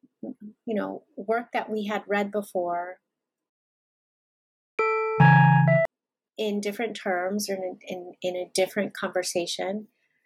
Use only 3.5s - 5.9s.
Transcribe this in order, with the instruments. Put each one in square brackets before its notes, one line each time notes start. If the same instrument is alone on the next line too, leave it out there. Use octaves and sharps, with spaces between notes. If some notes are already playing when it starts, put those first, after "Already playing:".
[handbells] A4 D7
[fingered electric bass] C#3 E3 [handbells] G#5 A#5 G#6
[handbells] E5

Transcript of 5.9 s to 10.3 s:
in different terms or in, in, in a different conversation